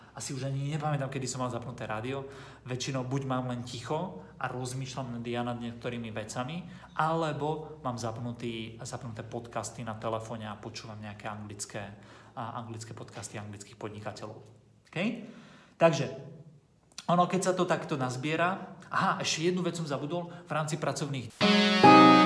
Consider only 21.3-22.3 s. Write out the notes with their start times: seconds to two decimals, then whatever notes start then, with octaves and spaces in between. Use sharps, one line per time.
21.42 F#3 G#3
21.83 C3 D#4 G#5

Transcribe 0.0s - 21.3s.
asi už ani nepamätám, kedy som mal zapnuté rádio, väčšinou buď mám len ticho a rozmýšľam ja nad niektorými vecami, alebo mám zapnutý, zapnuté podcasty na telefóne a počúvam nejaké anglické, anglické podcasty anglických podnikateľov. Okay? Takže ono, keď sa to takto nazbiera, aha, ešte jednu vec som zabudol, v rámci pracovných